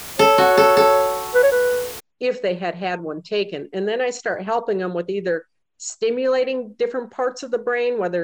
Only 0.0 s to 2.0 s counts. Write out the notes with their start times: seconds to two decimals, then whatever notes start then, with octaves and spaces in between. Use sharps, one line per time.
0.19 A4 C#5
0.38 F#4
0.57 A4
0.77 A4
1.35 B4
1.43 C#5
1.52 B4